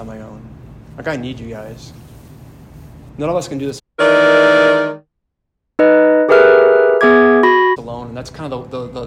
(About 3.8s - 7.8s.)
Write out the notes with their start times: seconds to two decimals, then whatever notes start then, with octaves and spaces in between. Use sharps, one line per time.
3.99 D#3 E3 G#3 A#4 D5
5.79 D#4 B4 D#5
6.29 G4 G#4 A#4 B4 E5 F6
7.01 B3 G#4 E5 D6 G#6
7.43 F#4 B5 A#6